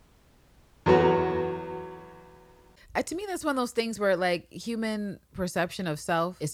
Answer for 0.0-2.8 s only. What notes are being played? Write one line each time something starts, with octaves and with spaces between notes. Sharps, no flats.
E2 F#3 B3 F#4 A#5